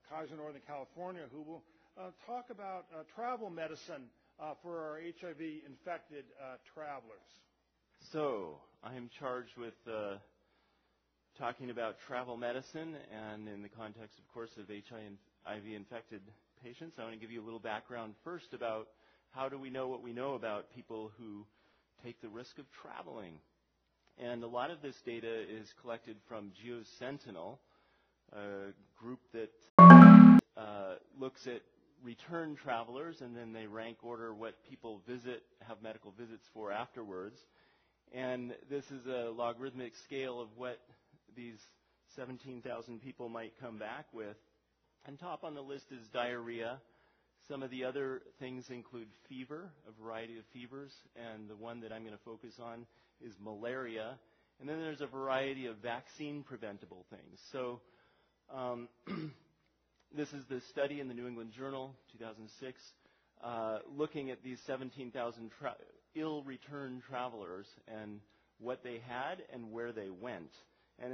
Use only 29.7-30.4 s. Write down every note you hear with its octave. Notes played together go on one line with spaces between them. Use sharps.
F3
B3
G#3